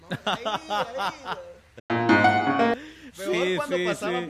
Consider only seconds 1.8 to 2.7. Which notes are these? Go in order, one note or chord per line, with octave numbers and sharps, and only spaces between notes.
A#2
G#2
F#5
C#3
A#3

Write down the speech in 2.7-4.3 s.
Mejor Sí, cuando sí, pasaban sí.